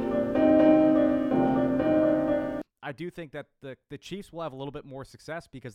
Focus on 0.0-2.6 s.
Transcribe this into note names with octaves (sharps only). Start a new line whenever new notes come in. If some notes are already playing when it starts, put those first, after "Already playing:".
Already playing: A#2 G3 A#3 C4
D4
C4 D#4
C4 D#4
D4
D2 C3 F3 A#3 C4
D4
C4 D#4
D4
D4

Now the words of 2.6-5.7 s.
I do think that the, the Chiefs will have a little bit more success because